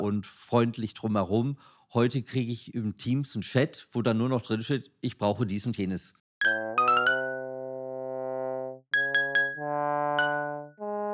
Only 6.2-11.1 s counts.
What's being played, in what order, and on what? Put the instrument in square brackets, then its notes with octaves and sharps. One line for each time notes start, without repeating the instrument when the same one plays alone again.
[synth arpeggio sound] G#6
[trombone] A2 [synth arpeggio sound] G6
[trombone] B2 [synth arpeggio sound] D#6
[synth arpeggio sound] E6
F6
[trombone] C3 [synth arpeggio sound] F#6
[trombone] C#3 [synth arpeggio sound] G#6
[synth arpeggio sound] G#6
G#6
[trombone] D3
[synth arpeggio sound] F#6
[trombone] G#3